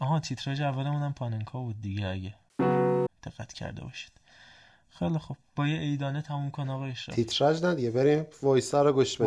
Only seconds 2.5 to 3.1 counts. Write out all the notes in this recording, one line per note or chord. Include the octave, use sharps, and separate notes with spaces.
C#3 F#3 B3 F#4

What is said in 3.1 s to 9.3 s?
دقت کرده باشید. خیلی خوب. با یه ایدانه تموم کن آقا اشراف تیتراژ نه دیگه بریم وایسا رو گوش بدیم.